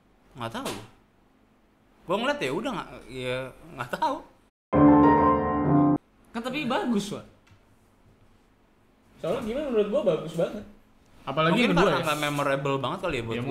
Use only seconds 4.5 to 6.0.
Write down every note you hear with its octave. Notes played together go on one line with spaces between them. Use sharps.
E1 D2 D3 A3 D4 C5 C6
A4 A5
A#4 A#5
C5 C6
G1 G2 F3 C4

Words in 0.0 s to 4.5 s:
Nggak tahu. Gua ngeliat ya udah nggak ya nggak tahu.